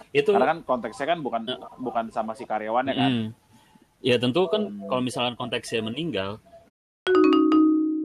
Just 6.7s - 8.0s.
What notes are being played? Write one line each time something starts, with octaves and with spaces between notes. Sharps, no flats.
F#4
D#4
C#4
D#4
D#4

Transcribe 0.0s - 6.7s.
Itu karena kan konteksnya kan bukan bukan sama si karyawannya kan. Mm. Ya tentu kan kalau misalkan konteksnya meninggal,